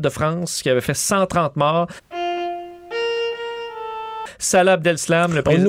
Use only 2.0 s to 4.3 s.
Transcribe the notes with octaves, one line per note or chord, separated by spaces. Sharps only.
F4
A#4
A#4
A4